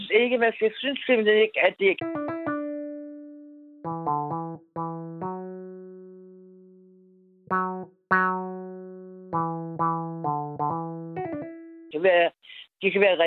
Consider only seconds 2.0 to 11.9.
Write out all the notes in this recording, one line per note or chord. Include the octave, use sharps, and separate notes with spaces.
E4
D4
E4
D4
E3
D3
E3
E3
F#3
F#3
F#3
E3
E3
D3
D3
E3
F#4
E4
D4
E4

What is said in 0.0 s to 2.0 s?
synes ikke, man, jeg synes simpelthen ikke, at det